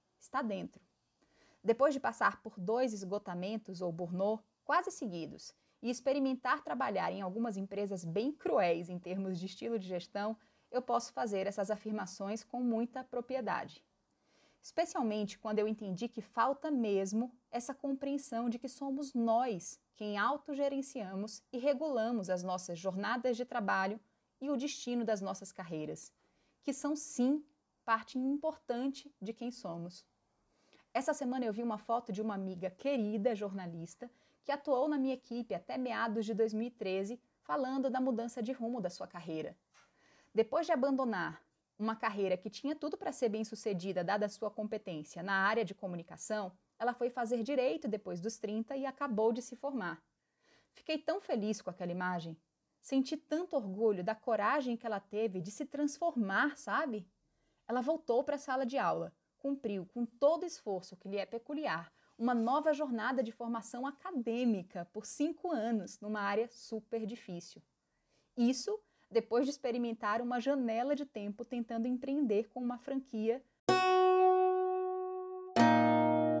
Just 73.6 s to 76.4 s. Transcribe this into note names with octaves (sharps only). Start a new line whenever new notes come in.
F#4
A#2 D#4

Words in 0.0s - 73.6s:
está dentro. Depois de passar por dois esgotamentos ou burnout quase seguidos e experimentar trabalhar em algumas empresas bem cruéis em termos de estilo de gestão, eu posso fazer essas afirmações com muita propriedade especialmente quando eu entendi que falta mesmo essa compreensão de que somos nós quem autogerenciamos e regulamos as nossas jornadas de trabalho e o destino das nossas carreiras, que são sim parte importante de quem somos. Essa semana eu vi uma foto de uma amiga querida jornalista que atuou na minha equipe até meados de 2013, falando da mudança de rumo da sua carreira. Depois de abandonar uma carreira que tinha tudo para ser bem-sucedida, dada a sua competência na área de comunicação, ela foi fazer direito depois dos 30 e acabou de se formar. Fiquei tão feliz com aquela imagem. Senti tanto orgulho da coragem que ela teve de se transformar, sabe? Ela voltou para a sala de aula, cumpriu com todo esforço que lhe é peculiar uma nova jornada de formação acadêmica por cinco anos numa área super difícil. Isso depois de experimentar uma janela de tempo tentando empreender com uma franquia